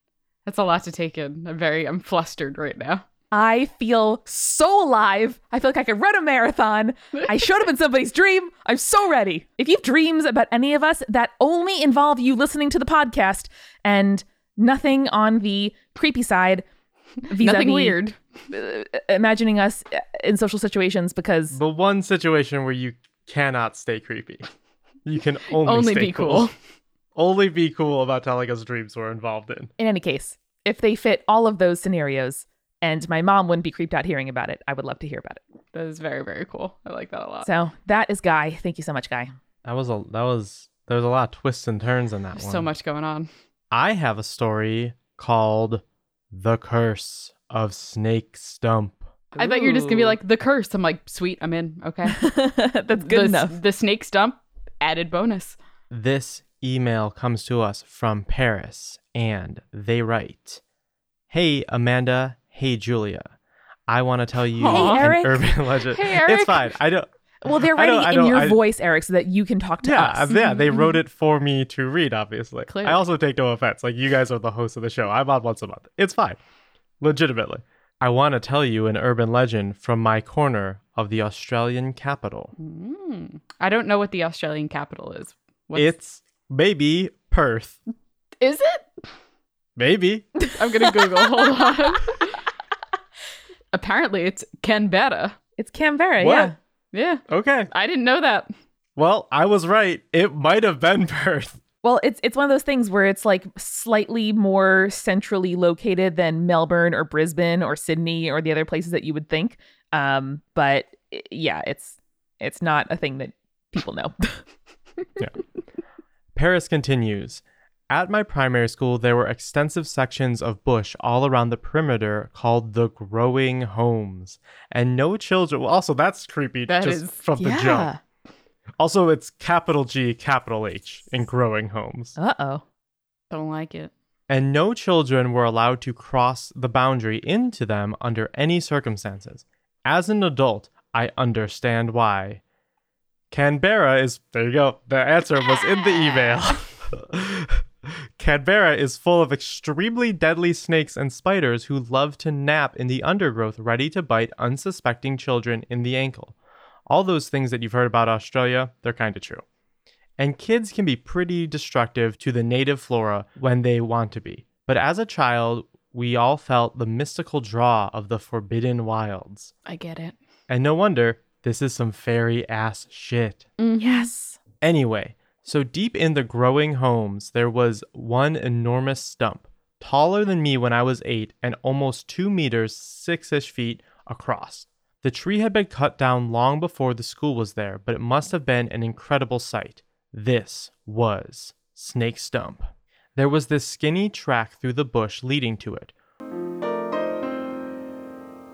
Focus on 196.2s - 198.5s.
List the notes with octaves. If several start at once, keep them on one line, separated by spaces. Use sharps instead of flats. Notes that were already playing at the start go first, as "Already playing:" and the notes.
Already playing: A3 C4 D#4
F3
A3 A#4 D5
D#4 C5 D#5
C4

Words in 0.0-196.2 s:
That's a lot to take in. I'm very I'm flustered right now. I feel so alive. I feel like I could run a marathon. I showed up in somebody's dream. I'm so ready. If you have dreams about any of us that only involve you listening to the podcast and nothing on the creepy side, vis-a-vis Nothing weird. uh, imagining us in social situations because The one situation where you cannot stay creepy. You can only, Only stay be cool. only be cool about telling us dreams we're involved in. in any case, if they fit all of those scenarios and my mom wouldn't be creeped out hearing about it, I would love to hear about it. That is very very cool. I like that a lot. So that is Guy. Thank you so much, Guy. That was a that was there was a lot of twists and turns in that There's one. so much going on. I have a story called The Curse of Snake Stump. I thought you were just gonna be like the curse. I'm like, sweet, I'm in. Okay. That's good the, enough. The snake stump added bonus. This email comes to us from Paris, and they write Hey, Amanda. Hey, Julia. I want to tell you Hey, an Eric. urban legend. Hey, Eric. It's fine. I don't. Well, they're I writing I in your I- voice, Eric, so that you can talk to Yeah, us. yeah, they wrote it for me to read, obviously. Clearly. I also take no offense. Like, you guys are the host of the show. I'm on once a month. It's fine. Legitimately. I want to tell you an urban legend from my corner of the Australian capital. Mm. I don't know what the Australian capital is. What's, It's maybe Perth. is it? Maybe. I'm gonna Google. Hold on. Apparently, it's Canberra. It's Canberra, What? yeah. Yeah, Okay. I didn't know that. Well, I was right. It might have been Perth. Well, it's it's one of those things where it's like slightly more centrally located than Melbourne or Brisbane or Sydney or the other places that you would think. Um, but yeah, it's it's not a thing that people know. Yeah. Paris continues. At my primary school, there were extensive sections of bush all around the perimeter called the growing homes. And no children. Well, also, that's creepy That just is- from the jump. Also, it's capital G, capital H in growing homes. Uh oh. Don't like it. And no children were allowed to cross the boundary into them under any circumstances. As an adult, I understand why. Canberra is, there you go, the answer was in the email. Canberra is full of extremely deadly snakes and spiders who love to nap in the undergrowth, ready to bite unsuspecting children in the ankle. All those things that you've heard about Australia, they're kind of true. And kids can be pretty destructive to the native flora when they want to be. But as a child, we all felt the mystical draw of the forbidden wilds. I get it. And no wonder, this is some fairy ass shit. Mm. Yes. Anyway, so deep in the growing homes, there was one enormous stump, taller than me when I was eight and almost two meters, six ish feet across. The tree had been cut down long before the school was there, but it must have been an incredible sight. This was Snake Stump. There was this skinny track through the bush leading to it,